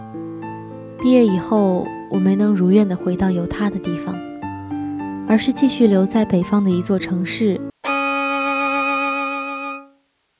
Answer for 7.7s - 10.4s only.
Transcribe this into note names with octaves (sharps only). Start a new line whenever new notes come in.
C#4 D#6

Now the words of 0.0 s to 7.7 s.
毕业以后，我没能如愿的回到有他的地方，而是继续留在北方的一座城市。